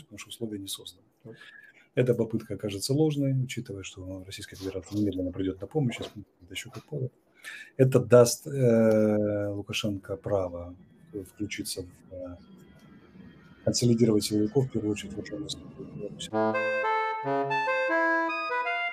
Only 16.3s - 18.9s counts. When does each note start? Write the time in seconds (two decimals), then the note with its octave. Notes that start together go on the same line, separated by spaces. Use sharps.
16.33 A2
16.54 C5
16.84 A4
17.25 C#3
17.50 A5
17.67 C5
17.89 E4
18.29 D#6
18.50 B4
18.65 F5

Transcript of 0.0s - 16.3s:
потому что условия не созданы. Так. Эта попытка окажется ложной, учитывая, что Российская Федерация немедленно придет на помощь, это еще как повод. Это даст э, Лукашенко право включиться в э, консолидировать силовиков, в первую очередь, в Беларуси,